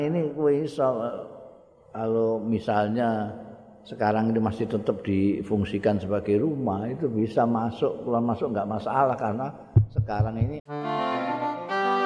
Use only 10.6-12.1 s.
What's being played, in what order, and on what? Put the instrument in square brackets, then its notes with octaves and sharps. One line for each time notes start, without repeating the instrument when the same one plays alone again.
[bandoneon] D3
[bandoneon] A3 [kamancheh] F4
[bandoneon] C4
B2
D4
D4
F3
[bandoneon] G3 [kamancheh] G4
[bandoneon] B3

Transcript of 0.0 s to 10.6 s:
ini kowe iso kalau misalnya sekarang ini masih tetap difungsikan sebagai rumah itu bisa masuk keluar masuk nggak masalah karena sekarang ini